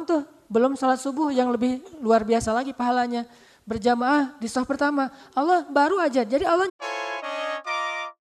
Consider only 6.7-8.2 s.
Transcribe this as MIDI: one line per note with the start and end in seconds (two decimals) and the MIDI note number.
6.81 7.17 64
6.81 7.17 65
6.81 7.17 69
6.81 7.17 72
6.81 7.17 73
6.81 7.17 80
7.22 7.57 61
7.22 7.57 62
7.22 7.57 73
7.22 7.57 75
7.66 8.06 65
7.66 8.06 75
7.66 8.06 82
7.66 8.06 86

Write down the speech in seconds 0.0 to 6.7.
tuh, belum sholat subuh yang lebih luar biasa lagi pahalanya. Berjamaah di soh pertama, Allah baru aja, jadi Allah